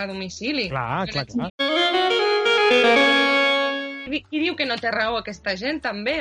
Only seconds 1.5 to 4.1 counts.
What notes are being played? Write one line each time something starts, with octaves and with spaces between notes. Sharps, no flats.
C#4
D#4
F4
F#4
A#4
G#4
A#4
G#4
B3
A#3
C#4